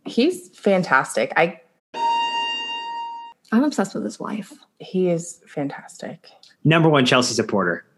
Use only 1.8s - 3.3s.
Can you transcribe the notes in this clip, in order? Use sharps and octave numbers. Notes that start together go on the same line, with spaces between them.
A#5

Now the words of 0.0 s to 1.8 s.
He's fantastic. I